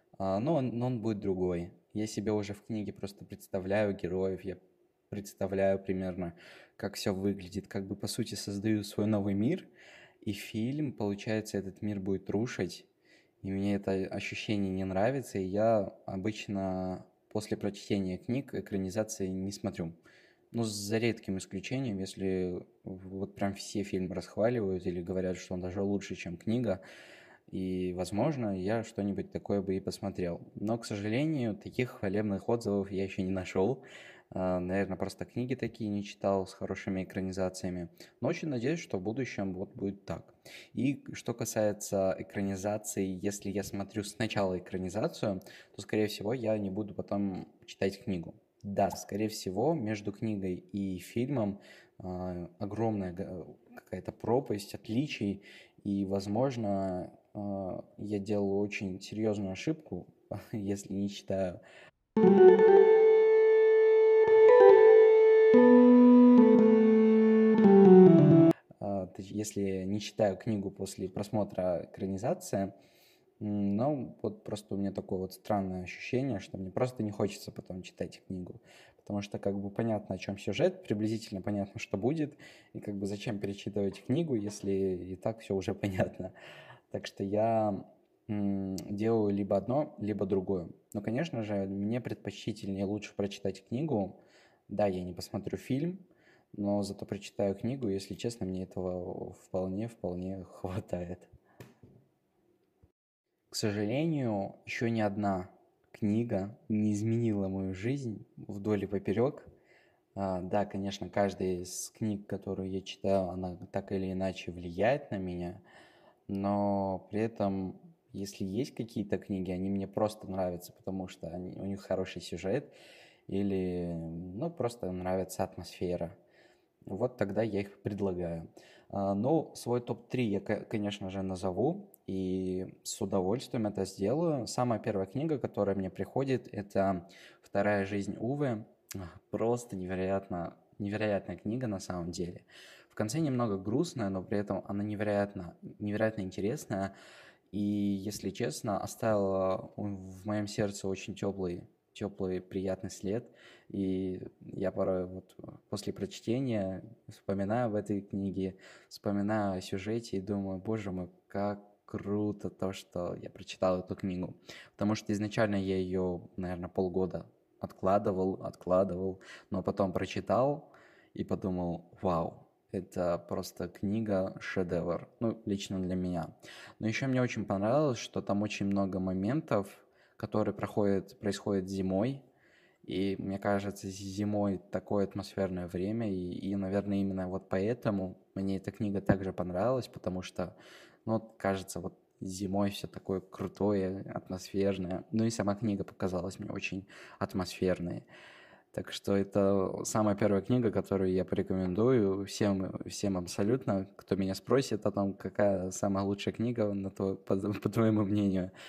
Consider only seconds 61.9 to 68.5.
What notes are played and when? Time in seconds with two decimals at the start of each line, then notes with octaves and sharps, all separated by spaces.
62.17 A3
62.23 F#3
62.27 G3
62.38 F#4
62.48 A4
62.59 A4
62.68 G4
62.77 A4
64.28 A4
64.49 B4
64.60 G4
64.69 A4
65.54 B3
66.38 A3
66.59 A3
67.58 A3
67.64 G3
67.85 F#3
68.06 E3
68.19 D3
68.31 E3